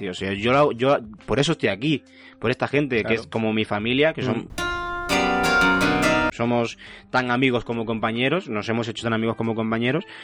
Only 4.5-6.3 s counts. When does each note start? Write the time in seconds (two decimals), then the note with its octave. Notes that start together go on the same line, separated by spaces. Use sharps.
4.58 F4
5.09 F#2 G3 B3 D5 F5
5.43 F4 A#4 C5 C#5 F5
5.61 F#2
5.81 B2 D3
6.02 D#4 D5 E5 F5